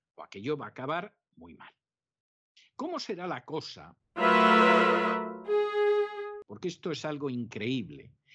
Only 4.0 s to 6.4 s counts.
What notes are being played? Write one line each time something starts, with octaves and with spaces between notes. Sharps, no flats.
F#3 A3 F4 A#4 B4 E5
G#4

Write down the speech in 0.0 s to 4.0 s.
o aquello va a acabar muy mal. ¿Cómo será la cosa?